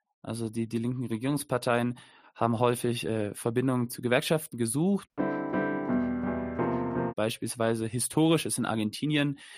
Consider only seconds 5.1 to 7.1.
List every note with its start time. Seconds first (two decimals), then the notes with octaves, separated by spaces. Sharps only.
5.18 D3 G3 C4 E4
5.53 D3 G3 C4 E4
5.88 E2 B2 G3
6.23 E2 B2 G3
6.59 E2 C3 F3 A#3
6.95 C3 F3 A#3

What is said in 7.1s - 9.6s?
Beispielsweise historisch ist in Argentinien